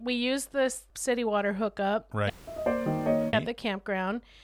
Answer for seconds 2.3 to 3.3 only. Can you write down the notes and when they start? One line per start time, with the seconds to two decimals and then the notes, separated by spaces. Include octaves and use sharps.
2.47 E5
2.56 D#5
2.66 A#3 C5 D5
2.86 D#3
3.06 A#3 C#5 D#5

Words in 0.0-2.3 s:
We used this city water hookup Right.